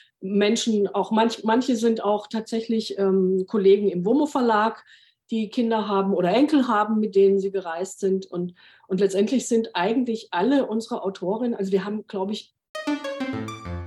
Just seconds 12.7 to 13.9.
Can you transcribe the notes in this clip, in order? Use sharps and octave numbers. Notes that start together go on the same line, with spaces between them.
D#5
D4
C#5
C4
A2
D6
F2